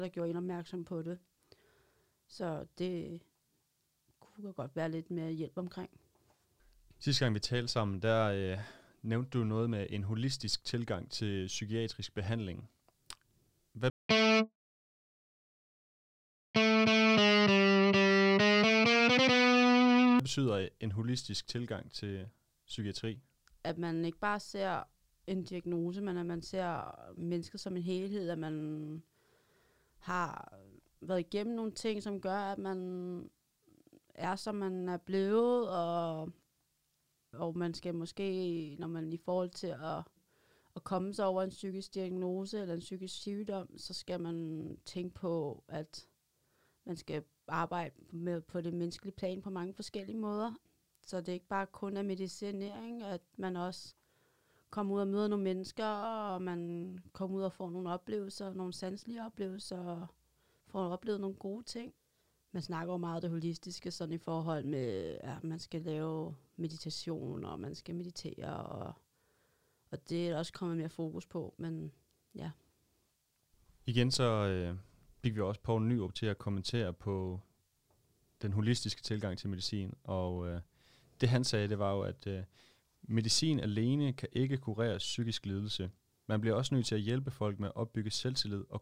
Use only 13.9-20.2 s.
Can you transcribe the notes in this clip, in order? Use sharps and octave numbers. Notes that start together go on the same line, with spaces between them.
A3
A3
A3
G#3
G3
G3
G#3
A3
A#3
B3
C4
B3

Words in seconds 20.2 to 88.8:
betyder en holistisk tilgang til psykiatri? At man ikke bare ser en diagnose, men at man ser mennesket som en helhed, at man har været igennem nogle ting, som gør, at man er, som man er blevet, og, og man skal måske, når man i forhold til at, at komme sig over en psykisk diagnose eller en psykisk sygdom, så skal man tænke på, at man skal arbejde med, på det menneskelige plan på mange forskellige måder. Så det er ikke bare kun af medicinering, at man også komme ud og møde nogle mennesker, og man kommer ud og får nogle oplevelser, nogle sanselige oplevelser, og får oplevet nogle gode ting. Man snakker jo meget det holistiske, sådan i forhold med, at man skal lave meditation, og man skal meditere, og, og det er også kommet mere fokus på, men ja. Igen så øh, fik vi også Poul Nyrup til at kommentere på den holistiske tilgang til medicin, og øh, det han sagde, det var jo, at øh, Medicin alene kan ikke kurere psykisk lidelse. Man bliver også nødt til at hjælpe folk med at opbygge selvtillid og